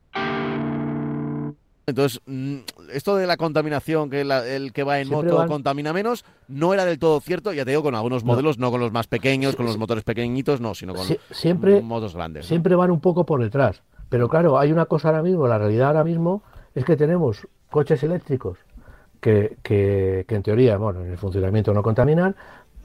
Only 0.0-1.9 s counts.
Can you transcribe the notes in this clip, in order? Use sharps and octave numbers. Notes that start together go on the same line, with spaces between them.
D3 A#3 E4 G4 G5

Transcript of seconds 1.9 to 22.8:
Entonces, mm, esto de la contaminación, que el que va en moto contamina menos, no era del todo cierto, ya te digo, con algunos modelos, no, con los más pequeños, con los motores pequeñitos, no, sino con siempre, motos grandes. Siempre van un poco por detrás. Pero claro, hay una cosa ahora mismo, la realidad ahora mismo es que tenemos coches eléctricos que, que, en teoría, bueno, en el funcionamiento no contaminan,